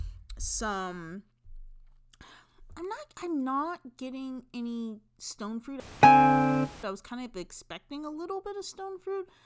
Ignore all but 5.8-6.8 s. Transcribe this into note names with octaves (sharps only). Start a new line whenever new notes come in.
D3 C4 G#5